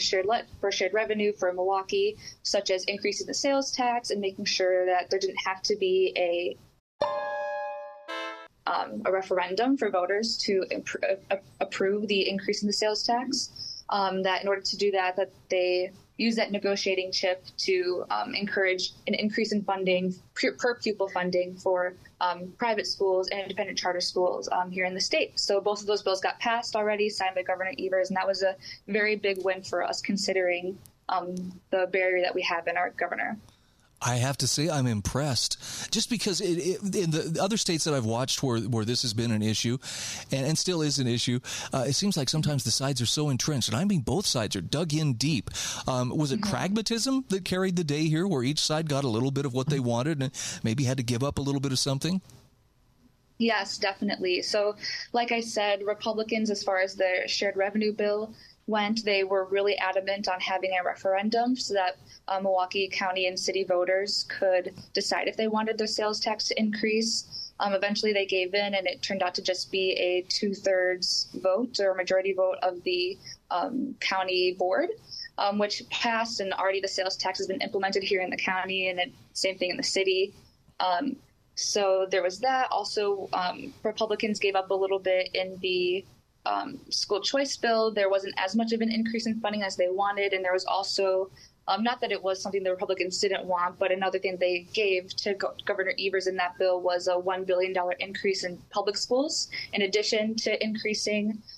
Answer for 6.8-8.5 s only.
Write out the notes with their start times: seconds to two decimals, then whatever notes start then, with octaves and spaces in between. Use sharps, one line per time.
7.02 D5 G#5 A#5 C6
8.08 E4 A4 C5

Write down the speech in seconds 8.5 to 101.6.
um, a referendum for voters to imp- approve the increase in the sales tax. Um, that in order to do that, that they use that negotiating chip to um, encourage an increase in funding, per, pupil funding for um, private schools and independent charter schools um, here in the state. So both of those bills got passed already, signed by Governor Evers, and that was a very big win for us considering um, the barrier that we have in our governor. I have to say I'm impressed, just because it, it, in the other states that I've watched where where this has been an issue, and, and still is an issue, uh, it seems like sometimes the sides are so entrenched, and I mean both sides are dug in deep. Um, was it mm-hmm. pragmatism that carried the day here, where each side got a little bit of what they wanted and maybe had to give up a little bit of something? Yes, definitely. So, like I said, Republicans, as far as the shared revenue bill went, they were really adamant on having a referendum so that uh, Milwaukee County and city voters could decide if they wanted their sales tax to increase. Um, eventually, they gave in, and it turned out to just be a two thirds vote or majority vote of the um, county board, um, which passed, and already the sales tax has been implemented here in the county, and it, same thing in the city. Um, so there was that. Also, um, Republicans gave up a little bit in the um, school choice bill. There wasn't as much of an increase in funding as they wanted, and there was also um, not that it was something the Republicans didn't want, but another thing they gave to Go- Governor Evers in that bill was a $1 billion increase in public schools, in addition to increasing